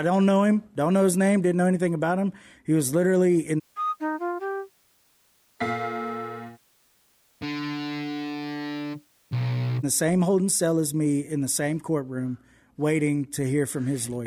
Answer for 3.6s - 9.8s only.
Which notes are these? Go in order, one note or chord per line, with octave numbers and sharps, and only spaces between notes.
D#6
D#4
F4
G4
A#2 A4 F5 B6
D3
B1